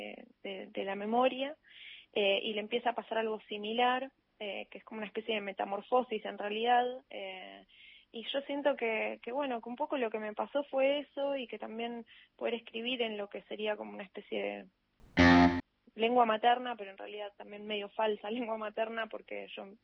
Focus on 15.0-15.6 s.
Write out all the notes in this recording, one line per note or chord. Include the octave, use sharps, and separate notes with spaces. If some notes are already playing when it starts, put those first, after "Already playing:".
F2